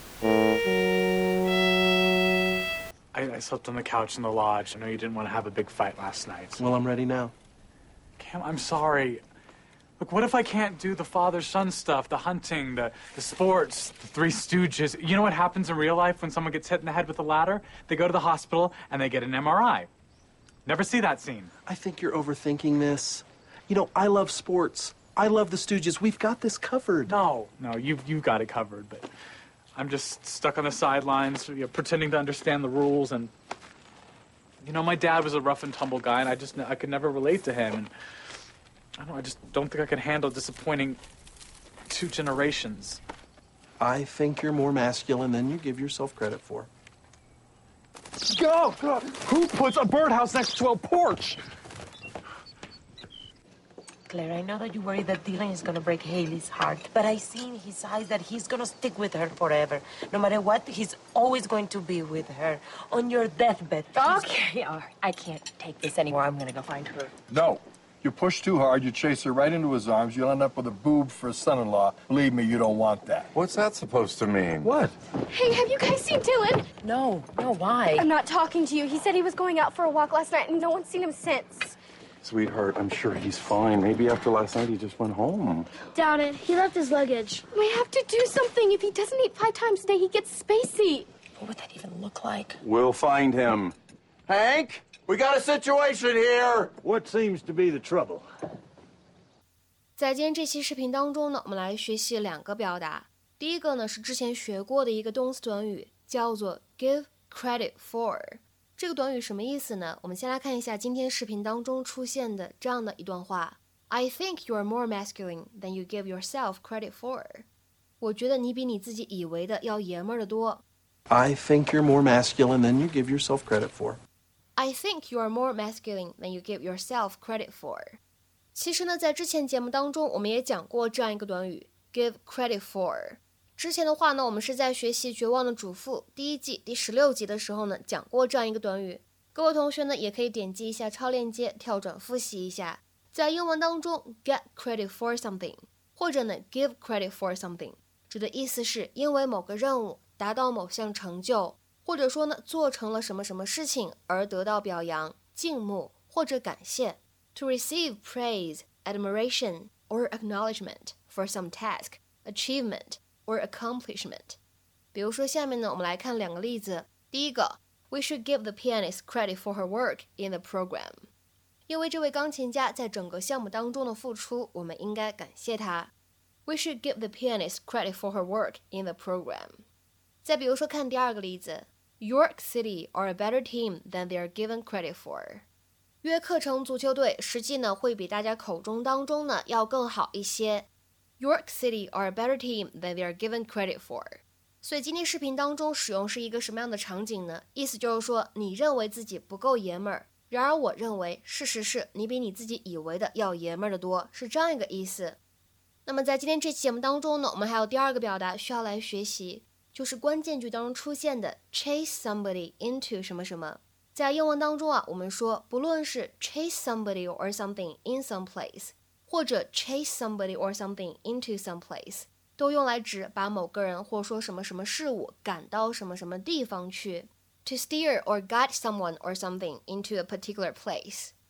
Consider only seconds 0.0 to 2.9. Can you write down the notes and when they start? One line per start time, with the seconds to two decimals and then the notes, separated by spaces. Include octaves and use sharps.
0.23 A2 A#4
0.66 F#3
1.47 E5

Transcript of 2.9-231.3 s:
I, I slept on the couch in the lodge. I know you didn't want to have a big fight last night. Well, I'm ready now. Cam, I'm sorry. Look, what if I can't do the father son stuff, the hunting, the, the sports, the Three Stooges? You know what happens in real life when someone gets hit in the head with a ladder? They go to the hospital and they get an MRI. Never see that scene. I think you're overthinking this. You know, I love sports. I love the Stooges. We've got this covered. No, no, you've, you've got it covered, but I'm just stuck on the sidelines, you know, pretending to understand the rules. And, you know, my dad was a rough and tumble guy, and I just, I could never relate to him. And, I don't know, I just don't think I could handle disappointing two generations. I think you're more masculine than you give yourself credit for. Go! go. Who puts a birdhouse next to a porch? Claire, I know that you worry that Dylan is gonna break Haley's heart, but I see in his eyes that he's gonna stick with her forever. No matter what, he's always going to be with her. On your deathbed. Okay, all right. I can't take this anymore. I'm gonna go find her. No. You push too hard, you chase her right into his arms, you'll end up with a boob for a son in law. Believe me, you don't want that. What's that supposed to mean? What? Hey, have you guys seen Dylan? No, no, why? I'm not talking to you. He said he was going out for a walk last night and no one's seen him since. Sweetheart, I'm sure he's fine. Maybe after last night he just went home. Doubt it. He left his luggage. We have to do something. If he doesn't eat five times a day, he gets spacey. What would that even look like? We'll find him. Hank, we got a situation here. What seems to be the trouble? 在今天这期视频当中呢，我们来学习两个表达。第一个呢是之前学过的一个动词短语，叫做 give credit for。这个短语什么意思呢？我们先来看一下今天视频当中出现的这样的一段话：I think you are more masculine than you give yourself credit for。我觉得你比你自己以为的要爷们儿的多。I think you're more masculine than you give yourself credit for. I think you are more masculine than you give yourself credit for。其实呢，在之前节目当中，我们也讲过这样一个短语 give credit for。之前的话呢，我们是在学习《绝望的主妇》第一季第十六集的时候呢，讲过这样一个短语。各位同学呢，也可以点击一下超链接，跳转复习一下。在英文当中，get credit for something，或者呢，give credit for something，指的意思是因为某个任务达到某项成就，或者说呢，做成了什么什么事情而得到表扬、敬慕或者感谢。To receive praise, admiration, or acknowledgement for some task, achievement, or accomplishment。比如说，下面呢，我们来看两个例子。第一个，We should give the pianist credit for her work in the program。因为这位钢琴家在整个项目当中的付出，我们应该感谢他。We should give the pianist credit for her work in the program。再比如说，看第二个例子，York City are a better team than they are given credit for。约克城足球队实际呢会比大家口中当中呢要更好一些。York City are a better team than they are given credit for。所以今天视频当中使用是一个什么样的场景呢？意思就是说，你认为自己不够爷们儿，然而我认为，事实是你比你自己以为的要爷们儿的多，是这样一个意思。那么在今天这期节目当中呢，我们还有第二个表达需要来学习，就是关键句当中出现的 chase somebody into 什么什么。在英文当中啊，我们说不论是 chase somebody or something in some place，或者 chase somebody or something into some place，都用来指把某个人或说什么什么事物赶到什么什么地方去。To steer or guide someone or something into a particular place。